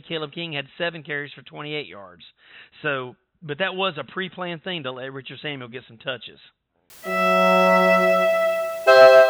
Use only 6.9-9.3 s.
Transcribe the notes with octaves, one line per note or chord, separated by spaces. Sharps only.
F#3 E5
G4 C5 E5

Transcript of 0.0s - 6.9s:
Caleb King had seven carries for 28 yards. So, but that was a pre-planned thing to let Richard Samuel get some touches.